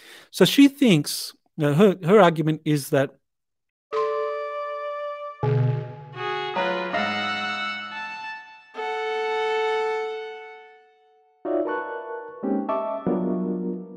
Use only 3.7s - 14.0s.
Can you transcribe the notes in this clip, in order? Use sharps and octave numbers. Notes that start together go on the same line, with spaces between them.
A4 D5 C6
B2 D3
F#4 G#4
F#3 F4 B4
G#2 D#5 F5 F#5 E6
A5
A4 F#5
D#4 F4 F#4 C#5 D5 E5
A#4 B4 A5 C#6 F#6
G#3 A#3 C4 C#4 D#4 G4
D#5 E5 A5 C#6 D6
F#3 G3 B3 D4 F4 A#4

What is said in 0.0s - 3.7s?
So she thinks now, her, her argument is that